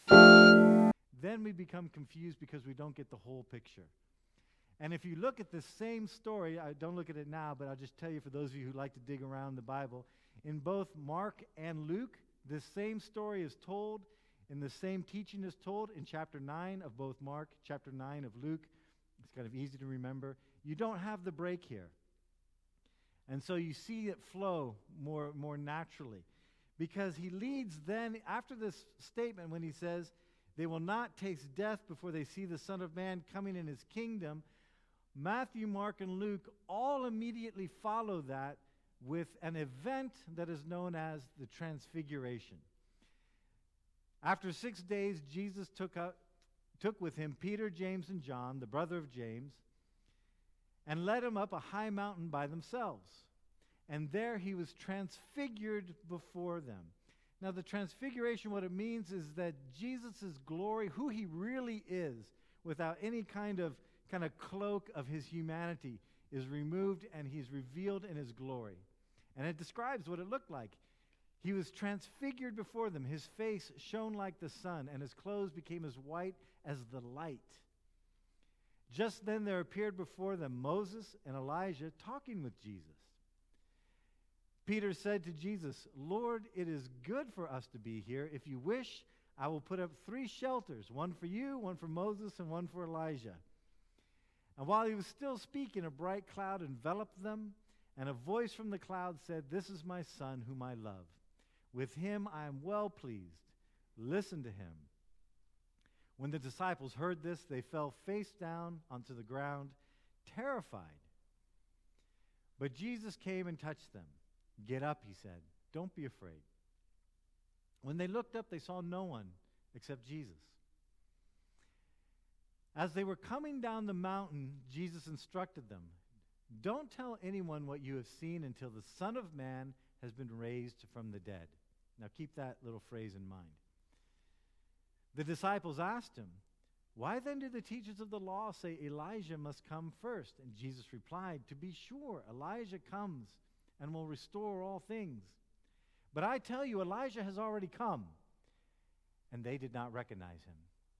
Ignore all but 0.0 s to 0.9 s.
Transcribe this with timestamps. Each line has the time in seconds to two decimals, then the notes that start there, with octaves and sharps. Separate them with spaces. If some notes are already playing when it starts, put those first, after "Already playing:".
0.10 F3 A3 D4 G4 F6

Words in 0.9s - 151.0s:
then we become confused because we don't get the whole picture. And if you look at the same story, I don't look at it now, but I'll just tell you for those of you who like to dig around the Bible, in both Mark and Luke, the same story is told and the same teaching is told in chapter 9 of both Mark, chapter 9 of Luke. It's kind of easy to remember. You don't have the break here. And so you see it flow more, more naturally. Because he leads then, after this statement, when he says, They will not taste death before they see the Son of Man coming in his kingdom, Matthew, Mark, and Luke all immediately follow that with an event that is known as the Transfiguration. After six days, Jesus took, up, took with him Peter, James, and John, the brother of James, and led him up a high mountain by themselves. And there he was transfigured before them. Now, the transfiguration, what it means is that Jesus' glory, who he really is, without any kind of, kind of cloak of his humanity, is removed and he's revealed in his glory. And it describes what it looked like. He was transfigured before them. His face shone like the sun, and his clothes became as white as the light. Just then there appeared before them Moses and Elijah talking with Jesus. Peter said to Jesus, Lord, it is good for us to be here. If you wish, I will put up three shelters one for you, one for Moses, and one for Elijah. And while he was still speaking, a bright cloud enveloped them, and a voice from the cloud said, This is my son, whom I love. With him I am well pleased. Listen to him. When the disciples heard this, they fell face down onto the ground, terrified. But Jesus came and touched them. Get up, he said. Don't be afraid. When they looked up, they saw no one except Jesus. As they were coming down the mountain, Jesus instructed them Don't tell anyone what you have seen until the Son of Man has been raised from the dead. Now keep that little phrase in mind. The disciples asked him, Why then do the teachers of the law say Elijah must come first? And Jesus replied, To be sure, Elijah comes and will restore all things. But I tell you, Elijah has already come. And they did not recognize him.